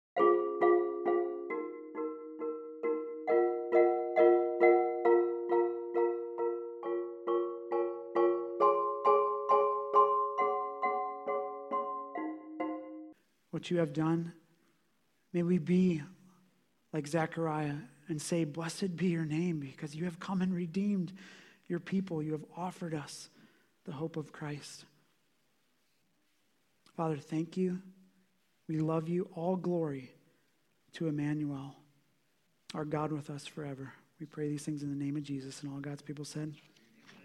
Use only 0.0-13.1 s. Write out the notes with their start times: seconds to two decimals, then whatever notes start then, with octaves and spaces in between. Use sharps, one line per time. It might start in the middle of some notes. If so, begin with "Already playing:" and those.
0.17 C#4 F4 G#4 C5 F5
0.61 C#4 F4 G#4 C5 F5
1.06 C#4 F4 G#4 C5 F5
1.50 D#4 F#4 A#4
1.95 D#4 F#4 A#4
2.39 D#4 F#4 A#4
2.83 D#4 F#4 A#4
3.27 F4 A#4 D#5 F#5
3.72 F4 A#4 D#5 F#5
4.16 F4 A#4 D#5 F#5
4.60 F4 A#4 D#5 F#5
5.05 F4 A#4 F5 A#5
5.49 F4 A#4 F5 A#5
5.94 F4 A#4 F5 A#5
6.38 F4 A#4 F5 A#5
6.83 F4 A#4 C#5 G#5 C#6
7.27 F4 A#4 C#5 G#5 C#6
7.71 F4 A#4 C#5 G#5 C#6
8.15 F4 A#4 C#5 G#5 C#6
8.60 G#4 C#5 G#5 C6
9.05 G#4 C#5 G#5 C6
9.49 G#4 C#5 G#5 C6
9.94 G#4 C#5 G#5 C6
10.38 C#4 G#4 C#5 F#5 C6
10.82 C#4 G#4 C#5 F#5 C6
11.27 C#4 G#4 C#5 F#5 C6
11.71 C#4 G#4 C#5 F#5 C6
12.15 D#4 F#4 C5 F5
12.60 D#4 F#4 C5 F5